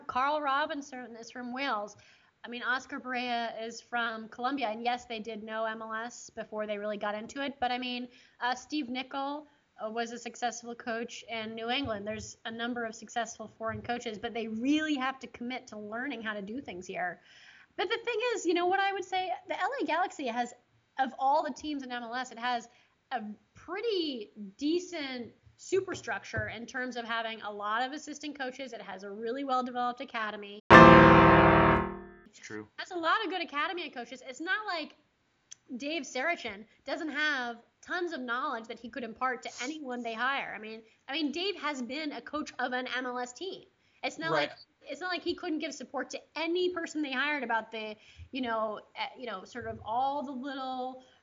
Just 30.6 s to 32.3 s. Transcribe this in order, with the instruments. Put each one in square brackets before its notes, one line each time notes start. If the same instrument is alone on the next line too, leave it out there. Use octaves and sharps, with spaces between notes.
[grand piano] D#1 A#1 E3 C5 D6 A6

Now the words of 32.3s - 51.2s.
It's true. Has a lot of good academy coaches. It's not like Dave Sarachan doesn't have tons of knowledge that he could impart to anyone they hire. I mean, I mean, Dave has been a coach of an MLS team. It's not Right. like it's not like he couldn't give support to any person they hired about the, you know, uh, you know, sort of all the little